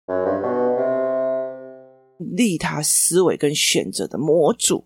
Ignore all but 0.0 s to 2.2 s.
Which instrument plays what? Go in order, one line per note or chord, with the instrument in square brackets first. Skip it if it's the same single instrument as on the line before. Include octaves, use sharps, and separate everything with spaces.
[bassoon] F#2
G2
B2
C3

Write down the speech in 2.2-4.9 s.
立他思维跟选择的模组。